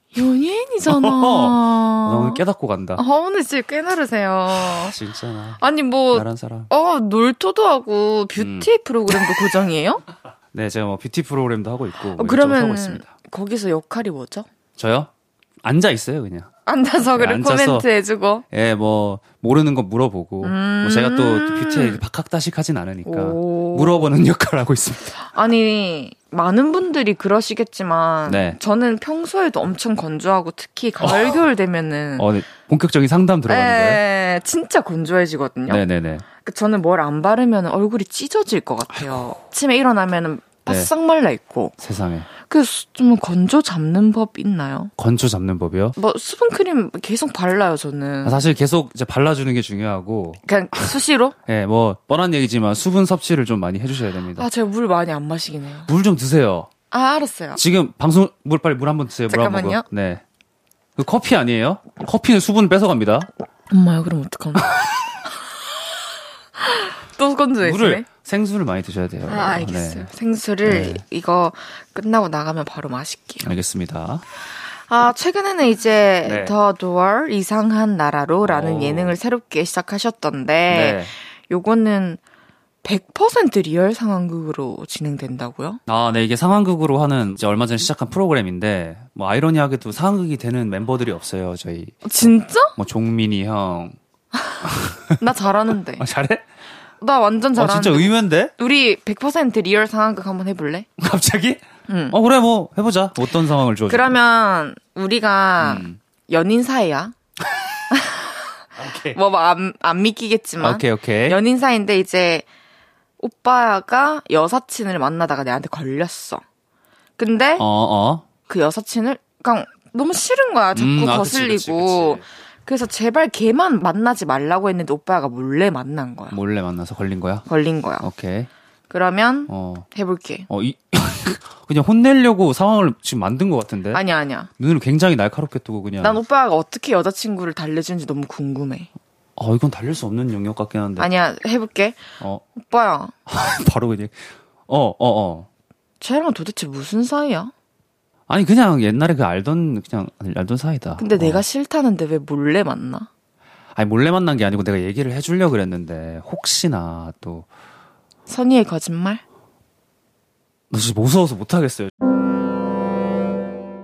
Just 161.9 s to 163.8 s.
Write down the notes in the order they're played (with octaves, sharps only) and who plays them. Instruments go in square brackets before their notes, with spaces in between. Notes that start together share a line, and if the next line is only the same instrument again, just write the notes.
[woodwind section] F2 B2 G3 [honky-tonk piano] C4